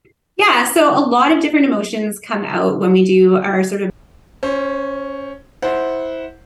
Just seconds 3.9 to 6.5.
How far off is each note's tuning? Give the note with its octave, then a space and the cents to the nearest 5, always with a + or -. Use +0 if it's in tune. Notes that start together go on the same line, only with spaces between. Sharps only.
C#4 +0 C5 +25
E4 -20 C5 +0 F#5 +0